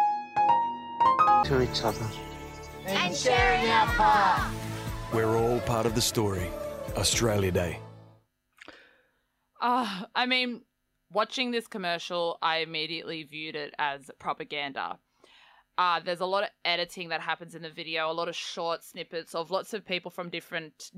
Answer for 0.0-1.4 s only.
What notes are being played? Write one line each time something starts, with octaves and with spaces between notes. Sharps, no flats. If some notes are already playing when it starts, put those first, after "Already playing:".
Already playing: G#5
G#5
A#5
A#5
C6
D#6
G#5